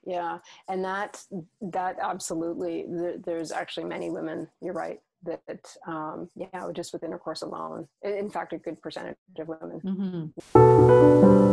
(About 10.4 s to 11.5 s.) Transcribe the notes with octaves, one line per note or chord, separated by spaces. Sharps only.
B2 A4
B2
B4
D4
G3 C5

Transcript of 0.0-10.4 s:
Yeah. And that that absolutely. There's actually many women. You're right. That um, yeah, just with intercourse alone. In fact, a good percentage of women. Mm-hmm.